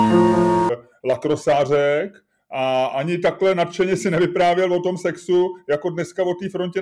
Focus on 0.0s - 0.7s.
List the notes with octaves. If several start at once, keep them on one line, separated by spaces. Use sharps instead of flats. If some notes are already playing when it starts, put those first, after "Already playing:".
Already playing: A2 A#5
F3
F3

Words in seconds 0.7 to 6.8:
lakrosářek a ani takhle nadšeně si nevyprávěl o tom sexu, jako dneska o té frontě